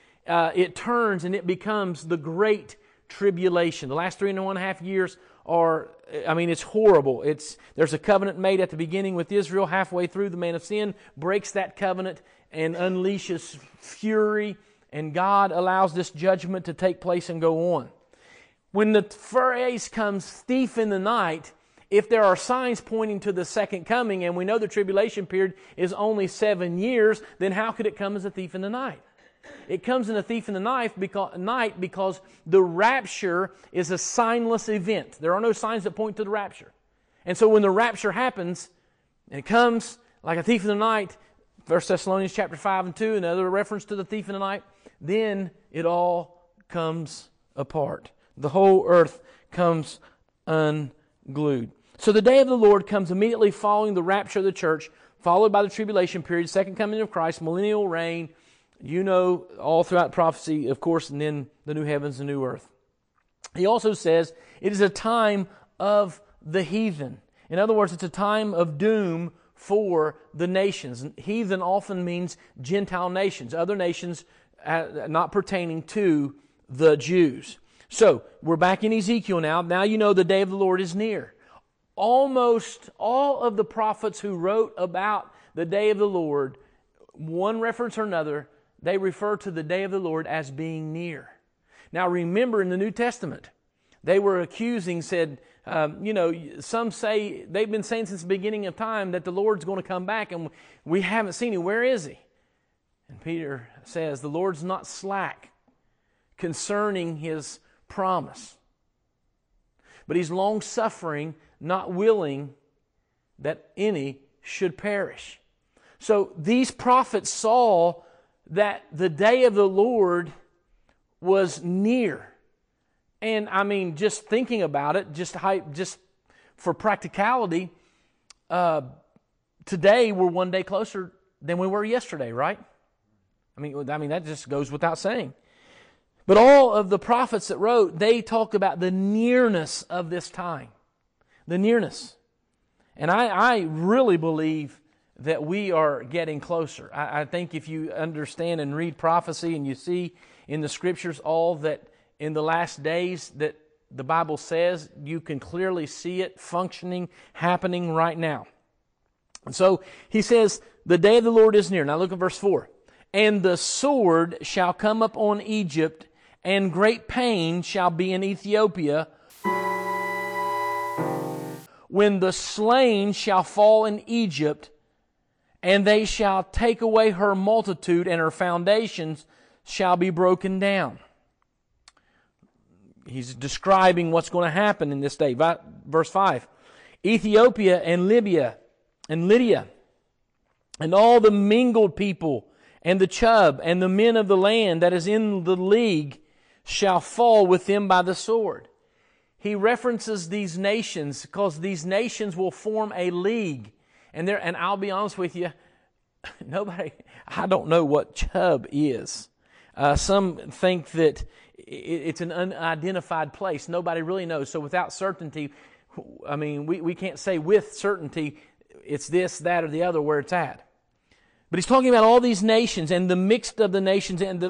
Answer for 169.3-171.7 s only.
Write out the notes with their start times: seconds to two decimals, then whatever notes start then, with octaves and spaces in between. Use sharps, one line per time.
169.45 A#2 F#3 G#4 B5
170.97 C3 D#3 F3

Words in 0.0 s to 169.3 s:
uh, it turns and it becomes the great tribulation. The last three and one half years are, I mean, it's horrible. It's, there's a covenant made at the beginning with Israel. Halfway through, the man of sin breaks that covenant and unleashes fury, and God allows this judgment to take place and go on. When the phrase comes thief in the night, if there are signs pointing to the second coming, and we know the tribulation period is only seven years, then how could it come as a thief in the night? It comes in a thief in the night because, night because the rapture is a signless event. There are no signs that point to the rapture. And so when the rapture happens, and it comes like a thief in the night, 1 Thessalonians chapter 5 and 2, another reference to the thief in the night, then it all comes apart. The whole earth comes unglued. So the day of the Lord comes immediately following the rapture of the church, followed by the tribulation period, second coming of Christ, millennial reign, you know all throughout prophecy, of course, and then the new heavens and new earth. He also says it is a time of the heathen. In other words, it's a time of doom for the nations. Heathen often means Gentile nations, other nations uh, not pertaining to the Jews. So, we're back in Ezekiel now. Now you know the day of the Lord is near. Almost all of the prophets who wrote about the day of the Lord, one reference or another, they refer to the day of the Lord as being near. Now remember in the New Testament, they were accusing, said, um, you know, some say, they've been saying since the beginning of time that the Lord's going to come back and we haven't seen him. Where is he? And Peter says, the Lord's not slack concerning his promise. But he's long suffering, not willing that any should perish. So these prophets saw that the day of the Lord was near. And I mean, just thinking about it, just just for practicality, uh, today we're one day closer than we were yesterday, right? I mean, I mean that just goes without saying. But all of the prophets that wrote, they talk about the nearness of this time, the nearness. And I, I really believe that we are getting closer. I, I, think if you understand and read prophecy and you see in the scriptures all that in the last days that the Bible says, you can clearly see it functioning, happening right now. And so he says, the day of the Lord is near. Now look at verse 4. And the sword shall come up on Egypt, and great pain shall be in Ethiopia,